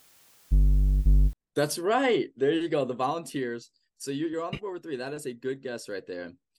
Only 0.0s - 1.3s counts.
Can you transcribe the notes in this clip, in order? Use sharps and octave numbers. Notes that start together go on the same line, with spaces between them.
G1
G1